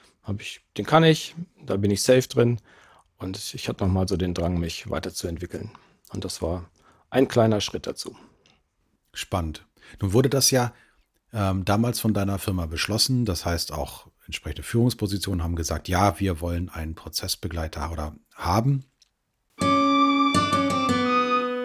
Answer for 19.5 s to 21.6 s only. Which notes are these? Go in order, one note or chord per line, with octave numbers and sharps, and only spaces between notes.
C#4 D6
D4
C#4
C4 D6
B3
D#6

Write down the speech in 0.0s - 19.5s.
habe ich, den kann ich, da bin ich safe drin. Und ich hatte nochmal so den Drang, mich weiterzuentwickeln. Und das war ein kleiner Schritt dazu. Spannend. Nun wurde das ja ähm, damals von deiner Firma beschlossen. Das heißt, auch entsprechende Führungspositionen haben gesagt, ja, wir wollen einen Prozessbegleiter oder haben